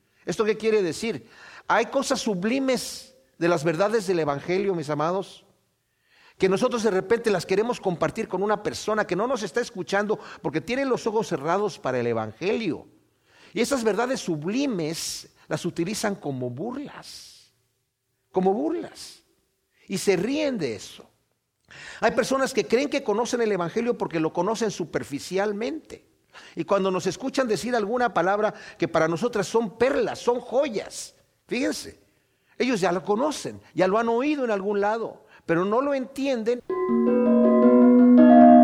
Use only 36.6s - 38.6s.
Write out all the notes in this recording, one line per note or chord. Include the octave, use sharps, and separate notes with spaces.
F#4
A#3
C#4 B4
A#3 D#5
F#4 D#5
B3 B4
B3
B3
D#4 D#5
F5
B3 D#5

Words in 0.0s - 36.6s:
¿Esto qué quiere decir? Hay cosas sublimes de las verdades del Evangelio, mis amados, que nosotros de repente las queremos compartir con una persona que no nos está escuchando porque tiene los ojos cerrados para el Evangelio. Y esas verdades sublimes las utilizan como burlas, como burlas. Y se ríen de eso. Hay personas que creen que conocen el Evangelio porque lo conocen superficialmente. Y cuando nos escuchan decir alguna palabra que para nosotras son perlas, son joyas, fíjense, ellos ya lo conocen, ya lo han oído en algún lado, pero no lo entienden